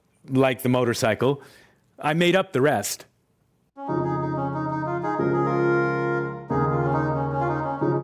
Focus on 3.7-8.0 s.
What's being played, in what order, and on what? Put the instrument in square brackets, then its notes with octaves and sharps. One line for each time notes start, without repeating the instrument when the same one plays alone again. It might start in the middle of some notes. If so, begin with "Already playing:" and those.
[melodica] C#4
[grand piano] F2 C#3 F3 [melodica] D#4
[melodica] D#4 G#4
D#4
C#4
D#4
D#4
F4
D#4 G#4
[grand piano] C#2 C#3 F3 C#4 [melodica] A#4
[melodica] G#4
F4 A#4
[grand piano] D#2 C#3 A#3 [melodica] D#4 G#4
[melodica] F4
C#4
D#4
C#4
C#4
F4
D#4
C#4
[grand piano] C#3 F3 C#4 [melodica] D#4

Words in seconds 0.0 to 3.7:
like the motorcycle. I made up the rest.